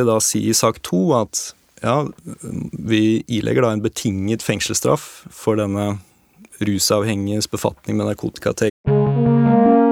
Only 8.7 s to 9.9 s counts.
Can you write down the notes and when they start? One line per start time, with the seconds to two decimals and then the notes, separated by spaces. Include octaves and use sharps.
8.87 C#3 G#3
9.07 C#3
9.17 A#3
9.26 C#3
9.46 G#3
9.66 C#4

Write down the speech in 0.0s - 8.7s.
de da si i sak 2 at ja, vi ilegger da en betinget fengselsstraff for denne rusavhengiges befatning med narkotika til